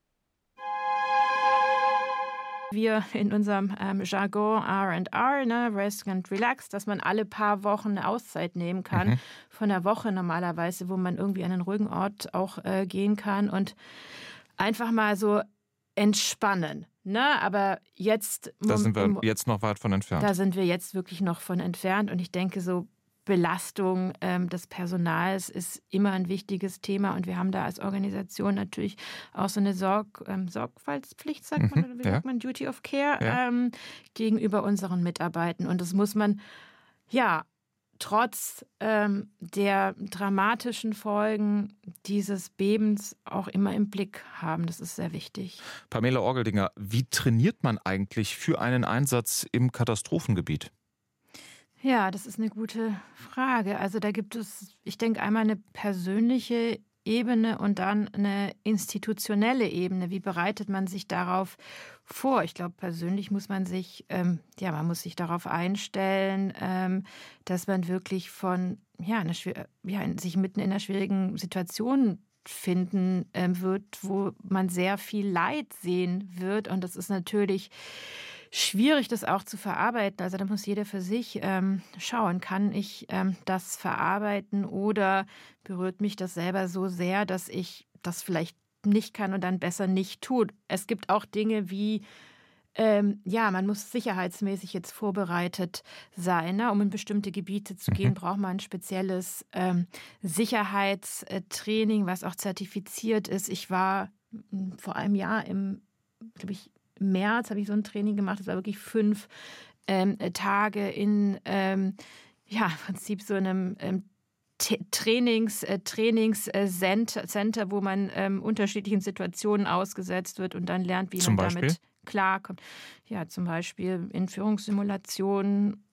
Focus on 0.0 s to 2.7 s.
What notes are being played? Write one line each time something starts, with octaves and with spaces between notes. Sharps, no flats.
C5 G#5 C6